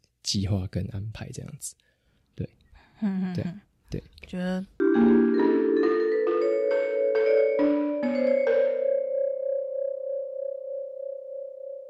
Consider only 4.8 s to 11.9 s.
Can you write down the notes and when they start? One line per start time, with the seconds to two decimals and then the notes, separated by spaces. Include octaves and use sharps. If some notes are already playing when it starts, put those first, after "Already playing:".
Already playing: D4 E4 F4 G4
4.94 A#3 G#4
5.34 A#4
5.38 C#4 A4
5.77 A4
5.83 F4 A#4
6.00 A#4
6.12 B4
6.27 F4
6.42 C#5
6.71 A4 C#5
7.15 A4 C#5
7.26 D5
7.37 C#5
7.59 D4 D5
8.03 B3 C#5
8.15 C5
8.27 C#5
8.47 A#4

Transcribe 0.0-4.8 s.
计划跟安排，这样子。对，嗯对。对，觉得